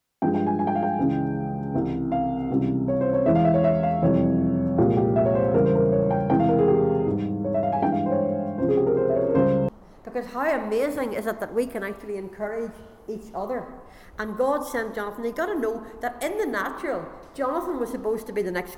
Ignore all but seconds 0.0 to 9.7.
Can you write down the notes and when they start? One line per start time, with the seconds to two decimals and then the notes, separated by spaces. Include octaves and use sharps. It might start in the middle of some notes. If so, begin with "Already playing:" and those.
0.22 G2 F3 G#3 G5
0.34 G5
0.46 G#5
0.59 G#5
0.67 G5
0.75 F5
0.83 G5
0.98 C#2 C#3 E3 G#3
1.74 C2 C3 E3
2.12 F5
2.50 C#2 C3 E3 G3
2.88 C#5
3.01 C5
3.13 C#5
3.26 E2 E3 G#3 E5
3.35 F5
3.45 E5
3.54 C#5
3.64 E5
3.83 F5
4.02 F2 C3 E3 G3 C#5
4.78 C2 A#2 F3 G#3 G4
4.97 G4
5.16 E5
5.25 C#5
5.35 C5
5.54 E2 C#3 G3 A#4
5.66 C5
5.75 A#4
5.92 C#5
6.11 G5
6.30 E2 C3 E3 G#3 G5
6.40 F5
6.49 A#4
6.58 G#4
6.68 G4
7.06 G#2 G3
7.44 C#5
7.54 E5
7.63 F5
7.72 G#5
7.82 G2 E3 G#3 G5
7.92 F5
8.06 C5
8.11 C#5
8.58 C#2 C3 F3 C5
8.68 G#4
8.77 G4
8.86 A#4
8.97 C5
9.09 E5
9.15 C#5
9.29 A#4
9.34 C#2 C#3 G3 C5